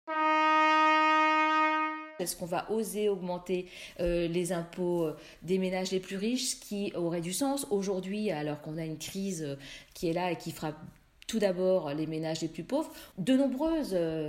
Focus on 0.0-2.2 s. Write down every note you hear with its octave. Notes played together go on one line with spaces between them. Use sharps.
D#4